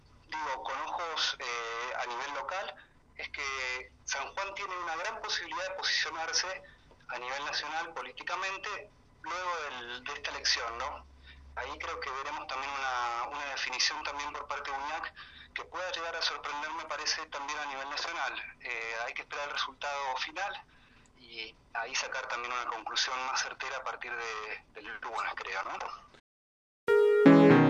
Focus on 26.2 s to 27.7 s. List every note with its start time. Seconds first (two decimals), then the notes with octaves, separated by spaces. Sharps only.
26.88 G#4 A#4
27.26 E3 G#3 C#4
27.50 B2 D#3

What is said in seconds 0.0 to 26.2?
digo, con ojos a nivel local, es que San Juan tiene una gran posibilidad de posicionarse a nivel nacional políticamente luego de esta elección, ¿no? Ahí creo que veremos también una, una definición también por parte de UNIAC que pueda llegar a sorprender, me parece, también a nivel nacional. Eh, hay que esperar el resultado final y ahí sacar también una conclusión más certera a partir de, del lunes, creo, ¿no?